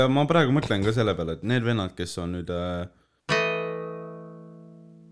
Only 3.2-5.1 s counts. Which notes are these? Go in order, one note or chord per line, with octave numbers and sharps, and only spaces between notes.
E3 A3 D#5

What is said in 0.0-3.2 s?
ja ma praegu mõtlen ka selle peale, et need vennad, kes on nüüd äh,